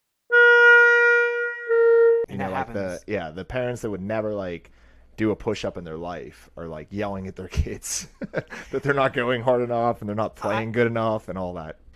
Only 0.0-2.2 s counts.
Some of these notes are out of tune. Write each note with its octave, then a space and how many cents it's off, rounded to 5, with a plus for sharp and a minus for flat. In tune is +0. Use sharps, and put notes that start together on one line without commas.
A#4 +40
A#4 -15